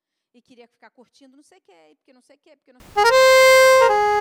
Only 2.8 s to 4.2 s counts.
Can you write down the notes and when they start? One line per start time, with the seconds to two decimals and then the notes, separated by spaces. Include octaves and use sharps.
2.97 G#4
3.04 A#4
3.11 C5
3.81 A#4
3.89 G#4